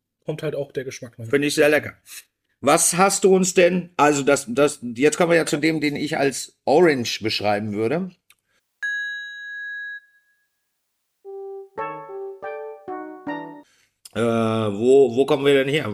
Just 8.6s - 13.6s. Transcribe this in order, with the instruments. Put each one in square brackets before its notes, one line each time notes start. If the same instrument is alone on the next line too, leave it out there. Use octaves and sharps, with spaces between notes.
[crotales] G#6
[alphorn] G4
[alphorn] D#3 [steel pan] A4 C#5
[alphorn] G4
[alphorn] A4 [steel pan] D5 G5
[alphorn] D#4 [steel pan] F#4
[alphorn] E3 [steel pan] D4 A#5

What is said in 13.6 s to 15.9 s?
Äh, wo, wo kommen wir denn her?